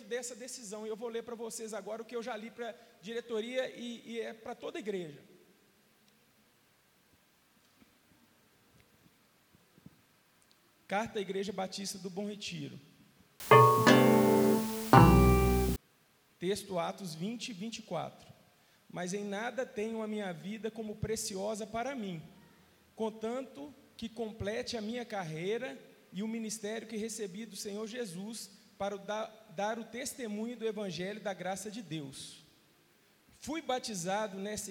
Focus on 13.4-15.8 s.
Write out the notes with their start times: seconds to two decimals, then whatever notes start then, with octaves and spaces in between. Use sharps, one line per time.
13.51 B2 G#4 A4 D5 A#5 C#6
13.87 G2 C3 A3 B3
14.93 B1 C3 E3 E4 G4 C6